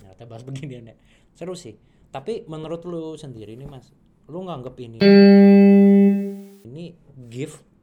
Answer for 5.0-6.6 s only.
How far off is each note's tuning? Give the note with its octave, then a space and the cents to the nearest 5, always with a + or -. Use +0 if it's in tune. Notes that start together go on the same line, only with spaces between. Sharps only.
G3 +25